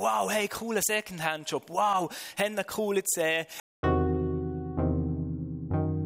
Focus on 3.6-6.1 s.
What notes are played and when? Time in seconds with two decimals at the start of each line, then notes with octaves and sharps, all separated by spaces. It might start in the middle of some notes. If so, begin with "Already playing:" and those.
3.83 E2 C3 D#3 F#4
4.77 E2 C3 D#3
5.70 F#2 D#3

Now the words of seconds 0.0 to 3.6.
wow, hey, cooler Secondhand-Job, wow, haben einen cool, jetzt äh,